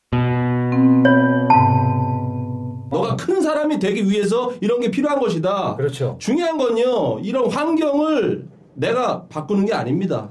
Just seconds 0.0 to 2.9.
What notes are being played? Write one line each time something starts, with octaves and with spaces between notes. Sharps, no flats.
B2
C4
C#5 B5
G#2 C3 A5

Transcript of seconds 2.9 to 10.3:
너가 큰 사람이 되기 위해서 이런 게 필요한 것이다. 그렇죠. 중요한 건요, 이런 환경을 내가 바꾸는 게 아닙니다.